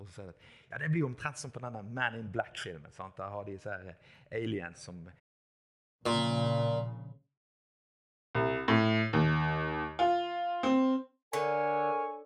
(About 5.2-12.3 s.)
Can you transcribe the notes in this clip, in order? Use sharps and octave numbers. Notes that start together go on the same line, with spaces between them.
A#1 A#2 C#3
C2
A2
D#2
F4
C4
D3 A#4 C#5 G#5